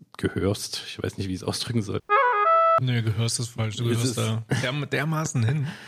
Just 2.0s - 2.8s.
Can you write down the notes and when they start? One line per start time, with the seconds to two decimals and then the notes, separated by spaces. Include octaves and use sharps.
2.11 G#4
2.17 C#5
2.22 B4
2.33 G#4
2.45 E5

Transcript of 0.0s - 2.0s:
gehörst. Ich weiß nicht, wie ich es ausdrücken soll.